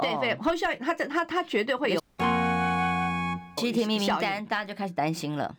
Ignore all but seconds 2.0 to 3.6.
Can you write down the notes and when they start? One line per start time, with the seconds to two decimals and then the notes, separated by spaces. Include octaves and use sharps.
2.19 F2 A#3 F#5 G#5 C6 C#6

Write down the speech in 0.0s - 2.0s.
对对，后效应，它它它它绝对会有。